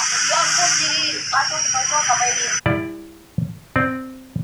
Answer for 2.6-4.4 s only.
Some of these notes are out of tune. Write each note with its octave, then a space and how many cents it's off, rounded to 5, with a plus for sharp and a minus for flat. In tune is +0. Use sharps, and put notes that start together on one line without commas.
G3 +35 E4 +0 D5 +0
C4 -5 D5 +0